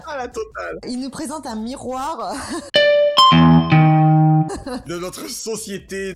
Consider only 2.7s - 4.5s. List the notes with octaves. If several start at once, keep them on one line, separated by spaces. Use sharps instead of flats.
D5
C6
E2
D#3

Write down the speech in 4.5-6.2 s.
de notre société.